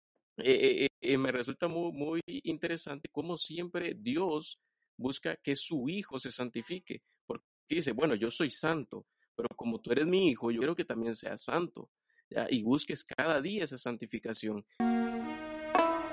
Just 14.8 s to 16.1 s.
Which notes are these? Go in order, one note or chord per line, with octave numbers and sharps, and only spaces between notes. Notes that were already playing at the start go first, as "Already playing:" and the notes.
Already playing: A#3 F#4
D#4
F#4
E4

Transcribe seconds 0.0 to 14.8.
eh, eh, eh, me resulta muy, muy interesante cómo siempre Dios busca que su hijo se santifique, dice, bueno, yo soy santo, pero como tú eres mi hijo, yo quiero que también seas santo, y busques cada día esa santificación.